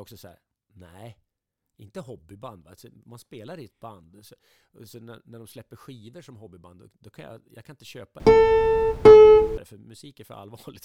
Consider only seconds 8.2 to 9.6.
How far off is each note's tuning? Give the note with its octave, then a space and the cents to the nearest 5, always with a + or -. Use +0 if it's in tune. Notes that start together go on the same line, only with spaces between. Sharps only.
A4 +25
A4 -40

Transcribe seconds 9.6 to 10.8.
det för musik är för allvarligt